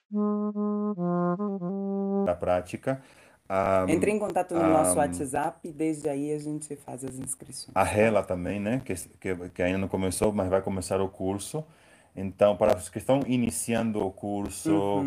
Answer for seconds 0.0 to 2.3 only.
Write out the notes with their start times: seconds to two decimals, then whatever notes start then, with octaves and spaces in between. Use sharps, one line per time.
0.11 G#3
0.54 G#3
0.96 F3
1.38 G#3
1.48 G3
1.59 F3
1.69 G3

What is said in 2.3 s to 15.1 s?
a prática. Entre em contato no nosso WhatsApp e desde aí a gente faz as inscrições. A Rela também, né? Que, que, que ainda não começou, mas vai começar o curso. Então, para os que estão iniciando o curso